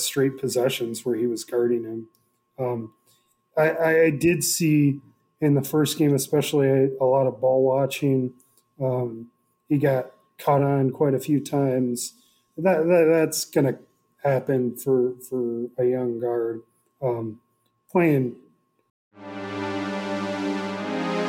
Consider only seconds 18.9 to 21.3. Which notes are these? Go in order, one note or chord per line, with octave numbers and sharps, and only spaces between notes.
G#2 G3 D4
F3 G#3 C4 D#4 G#4